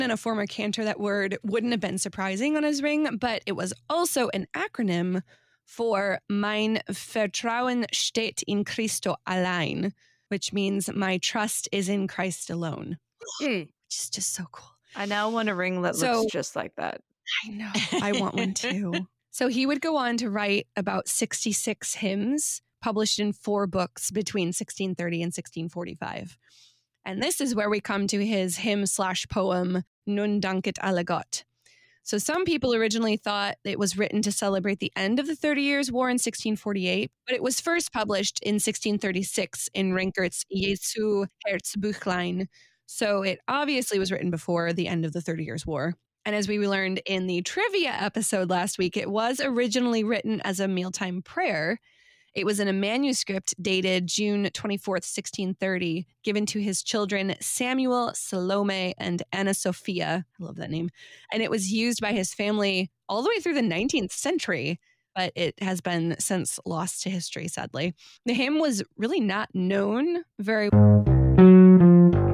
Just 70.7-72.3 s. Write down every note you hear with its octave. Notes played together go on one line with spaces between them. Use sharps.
G#2
C2
F#3
F3
G1